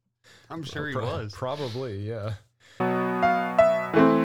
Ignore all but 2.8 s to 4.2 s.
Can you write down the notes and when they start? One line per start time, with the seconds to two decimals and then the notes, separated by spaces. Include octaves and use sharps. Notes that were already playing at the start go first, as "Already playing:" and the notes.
Already playing: B2 F#3 B3
3.23 F5
3.58 E5
3.94 E3 A3 C4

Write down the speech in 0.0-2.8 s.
I'm sure he Pro- was. Probably, yeah.